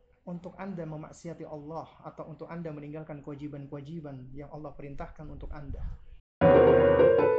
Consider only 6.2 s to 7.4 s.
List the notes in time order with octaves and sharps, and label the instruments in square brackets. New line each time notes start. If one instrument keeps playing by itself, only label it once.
[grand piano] E2 C3 D#3 [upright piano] B4 C#5
[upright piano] A#4 C5
A#4 C5
B4 C#5
A#4 C5
A4 B4